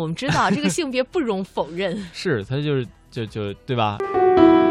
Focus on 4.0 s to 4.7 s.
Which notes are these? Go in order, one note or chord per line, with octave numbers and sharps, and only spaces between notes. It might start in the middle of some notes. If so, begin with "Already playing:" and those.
Already playing: G4
F#4
E4